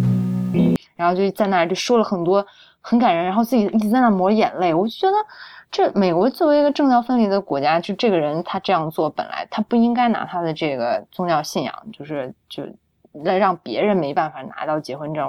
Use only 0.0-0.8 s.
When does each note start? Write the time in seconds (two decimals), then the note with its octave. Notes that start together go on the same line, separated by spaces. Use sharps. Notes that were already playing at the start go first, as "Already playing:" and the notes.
Already playing: B2 F#3 B3
0.54 F3 G#3 B3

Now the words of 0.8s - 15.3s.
然后就在那儿就说了很多。很感人，然后自己一直在那抹眼泪，我就觉得，这美国作为一个政教分离的国家，就这个人他这样做，本来他不应该拿他的这个宗教信仰，就是就来让别人没办法拿到结婚证。